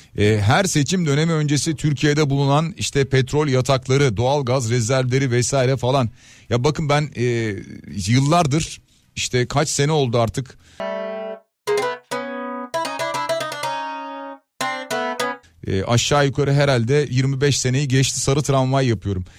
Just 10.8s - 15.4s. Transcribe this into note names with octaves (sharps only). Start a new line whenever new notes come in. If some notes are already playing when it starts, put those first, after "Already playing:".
Already playing: G3 A3
G#3 A#3
C4
A3 B3
B3 C#4
E4
C#4 D#4
D4 E4
D4 E4
E4
D#4
D4
C#4 D#4
C4 D4
A3 B3
B3 C#4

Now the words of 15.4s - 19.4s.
e, aşağı yukarı herhalde 25 seneyi geçti sarı tramvay yapıyorum.